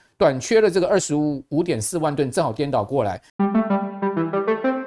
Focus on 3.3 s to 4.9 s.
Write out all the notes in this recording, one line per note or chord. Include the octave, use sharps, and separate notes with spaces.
G3
A3
G3
G3
E3
G3
A3
C4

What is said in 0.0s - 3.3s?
短缺了这个二十五五点四万吨，正好颠倒过来。